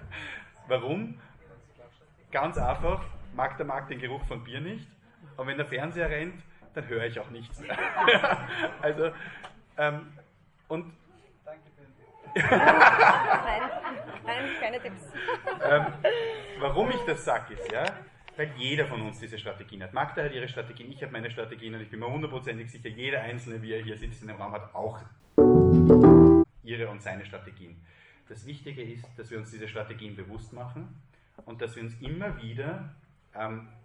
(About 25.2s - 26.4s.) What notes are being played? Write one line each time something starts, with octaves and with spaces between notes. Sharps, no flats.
B2 F#4 A4
F#1
E2
B2 A4
E2 E4 G4